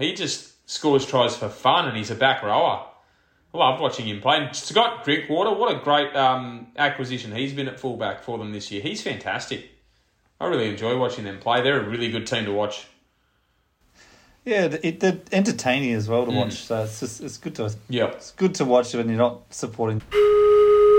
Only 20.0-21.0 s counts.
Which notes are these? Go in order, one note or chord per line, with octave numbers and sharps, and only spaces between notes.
G#4